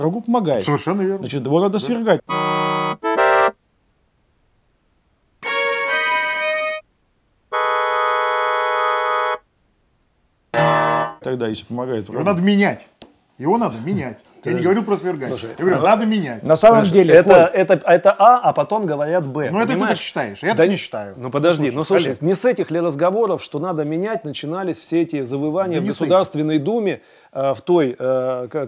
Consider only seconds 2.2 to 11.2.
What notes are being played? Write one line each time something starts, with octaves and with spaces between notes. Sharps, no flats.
D#3 F#3 B5 C#6 D#6
E4 A4
G4 A#4 C5 D5 E5
A#4 C#5 C#7
D#5 B5 G6
D#5
G#4 A4 B4 D#5 C#6
D#2 A#2